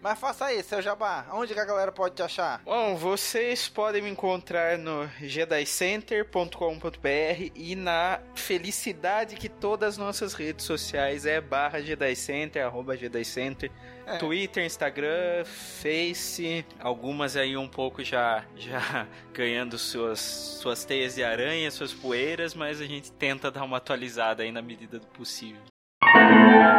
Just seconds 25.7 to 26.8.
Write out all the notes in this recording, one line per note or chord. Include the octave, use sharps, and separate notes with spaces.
A#5 C#6
A3 C4 E4 B4 F#5
A3 B3 E4 A4 C5
A4 G5
E5 G#5 F6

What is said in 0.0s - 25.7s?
Mas faça aí, seu jabá. Onde que a galera pode te achar? Bom, vocês podem me encontrar no jedicenter.com.br e na felicidade que todas as nossas redes sociais é barra jedicenter, arroba jedicenter. É. Twitter, Instagram, Face, algumas aí um pouco já já ganhando suas, suas teias de aranha, suas poeiras, mas a gente tenta dar uma atualizada aí na medida do possível.